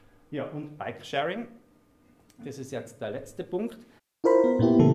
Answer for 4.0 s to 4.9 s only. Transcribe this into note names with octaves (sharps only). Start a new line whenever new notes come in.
E4 F4 A#4 C5 B5
B3
A#2 A#3 B3 E4 G4
C#3 E3 A3 A4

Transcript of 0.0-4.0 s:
Ja, und Bike-Sharing, das ist jetzt der letzte Punkt.